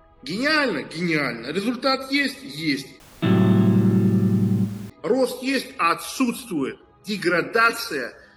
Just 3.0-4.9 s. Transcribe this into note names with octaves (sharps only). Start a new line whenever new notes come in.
A2 C3 F#3 G3 E4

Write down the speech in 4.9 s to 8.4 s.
Рост есть? Отсутствует. Деградация.